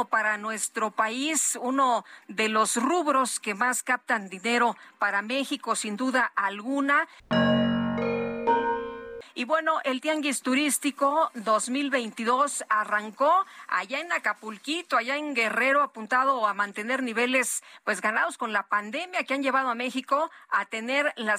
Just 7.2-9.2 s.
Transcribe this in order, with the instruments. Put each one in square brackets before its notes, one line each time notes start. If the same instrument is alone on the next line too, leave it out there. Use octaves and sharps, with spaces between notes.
[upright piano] F#1 [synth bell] A#3 D#5
[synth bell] A#4 C5
[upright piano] C4 F#6 [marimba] A#5